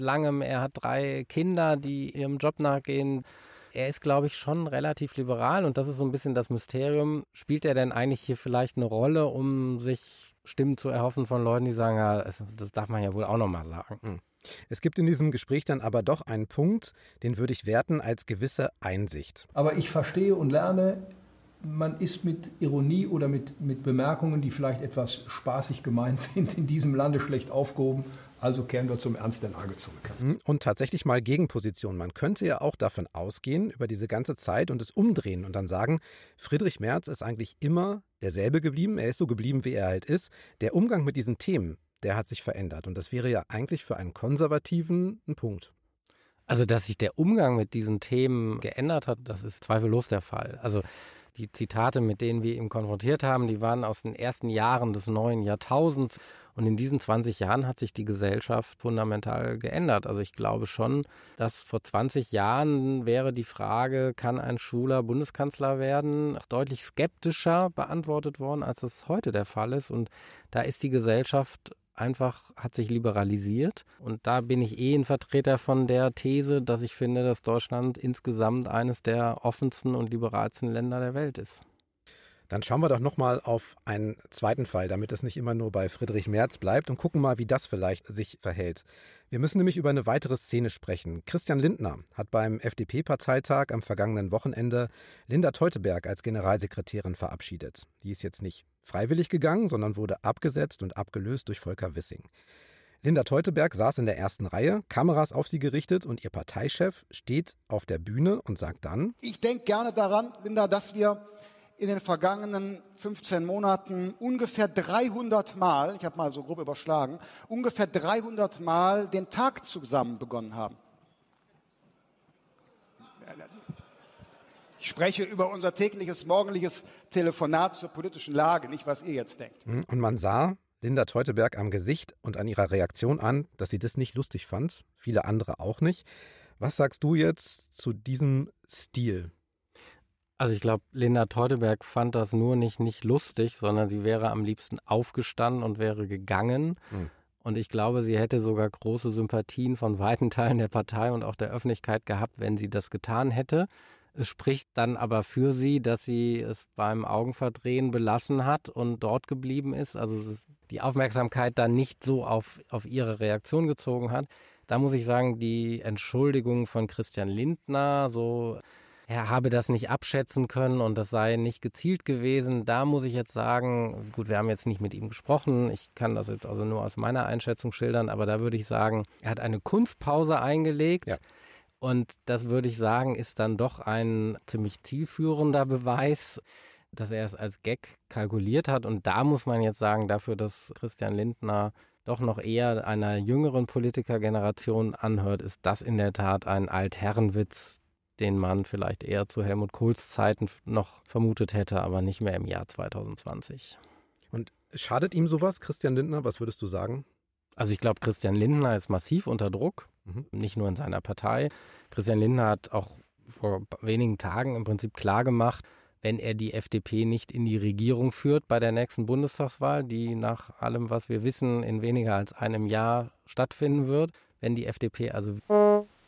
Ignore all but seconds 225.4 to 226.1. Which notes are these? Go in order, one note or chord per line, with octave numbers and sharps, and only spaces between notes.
G#3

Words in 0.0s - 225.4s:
langem, er hat drei Kinder, die ihrem Job nachgehen er ist, glaube ich, schon relativ liberal und das ist so ein bisschen das Mysterium. Spielt er denn eigentlich hier vielleicht eine Rolle, um sich Stimmen zu erhoffen von Leuten, die sagen, ja, das darf man ja wohl auch nochmal sagen. Hm. Es gibt in diesem Gespräch dann aber doch einen Punkt, den würde ich werten als gewisse Einsicht. Aber ich verstehe und lerne man ist mit Ironie oder mit, mit Bemerkungen, die vielleicht etwas spaßig gemeint sind, in diesem Lande schlecht aufgehoben. Also kehren wir zum Ernst der Lage zurück. Mhm. Und tatsächlich mal Gegenposition. Man könnte ja auch davon ausgehen, über diese ganze Zeit und es umdrehen und dann sagen, Friedrich Merz ist eigentlich immer derselbe geblieben. Er ist so geblieben, wie er halt ist. Der Umgang mit diesen Themen, der hat sich verändert. Und das wäre ja eigentlich für einen Konservativen ein Punkt. Also, dass sich der Umgang mit diesen Themen geändert hat, das ist zweifellos der Fall. Also, die Zitate, mit denen wir ihn konfrontiert haben, die waren aus den ersten Jahren des neuen Jahrtausends. Und in diesen 20 Jahren hat sich die Gesellschaft fundamental geändert. Also ich glaube schon, dass vor 20 Jahren wäre die Frage, kann ein schwuler Bundeskanzler werden, deutlich skeptischer beantwortet worden, als es heute der Fall ist. Und da ist die Gesellschaft einfach hat sich liberalisiert. Und da bin ich eh ein Vertreter von der These, dass ich finde, dass Deutschland insgesamt eines der offensten und liberalsten Länder der Welt ist. Dann schauen wir doch nochmal auf einen zweiten Fall, damit es nicht immer nur bei Friedrich Merz bleibt und gucken mal, wie das vielleicht sich verhält. Wir müssen nämlich über eine weitere Szene sprechen. Christian Lindner hat beim FDP-Parteitag am vergangenen Wochenende Linda Teuteberg als Generalsekretärin verabschiedet. Die ist jetzt nicht freiwillig gegangen, sondern wurde abgesetzt und abgelöst durch Volker Wissing. Linda Teuteberg saß in der ersten Reihe, Kameras auf sie gerichtet und ihr Parteichef steht auf der Bühne und sagt dann, Ich denke gerne daran, Linda, dass wir in den vergangenen 15 Monaten ungefähr 300 Mal, ich habe mal so grob überschlagen, ungefähr 300 Mal den Tag zusammen begonnen haben. Ich spreche über unser tägliches morgendliches Telefonat zur politischen Lage, nicht was ihr jetzt denkt. Hm, und man sah Linda Teuteberg am Gesicht und an ihrer Reaktion an, dass sie das nicht lustig fand, viele andere auch nicht. Was sagst du jetzt zu diesem Stil? Also ich glaube, Linda Teuteberg fand das nur nicht nicht lustig, sondern sie wäre am liebsten aufgestanden und wäre gegangen. Hm. Und ich glaube, sie hätte sogar große Sympathien von weiten Teilen der Partei und auch der Öffentlichkeit gehabt, wenn sie das getan hätte. Es spricht dann aber für sie, dass sie es beim Augenverdrehen belassen hat und dort geblieben ist. Also die Aufmerksamkeit dann nicht so auf, auf ihre Reaktion gezogen hat. Da muss ich sagen, die Entschuldigung von Christian Lindner, so er habe das nicht abschätzen können und das sei nicht gezielt gewesen. Da muss ich jetzt sagen, gut, wir haben jetzt nicht mit ihm gesprochen. Ich kann das jetzt also nur aus meiner Einschätzung schildern, aber da würde ich sagen, er hat eine Kunstpause eingelegt. Ja und das würde ich sagen, ist dann doch ein ziemlich zielführender Beweis, dass er es als Gag kalkuliert hat. Und da muss man jetzt sagen, dafür, dass Christian Lindner doch noch eher einer jüngeren Politikergeneration anhört, ist das in der Tat ein Altherrenwitz, den man vielleicht eher zu Helmut Kohls Zeiten noch vermutet hätte, aber nicht mehr im Jahr 2020. Und schadet ihm sowas, Christian Lindner? Was würdest du sagen? Also ich glaube, Christian Lindner ist massiv unter Druck, mhm. nicht nur in seiner Partei. Christian Lindner hat auch vor wenigen Tagen im Prinzip klar gemacht, wenn er die FDP nicht in die Regierung führt bei der nächsten Bundestagswahl, die nach allem, was wir wissen, in weniger als einem Jahr stattfinden wird, wenn die FDP also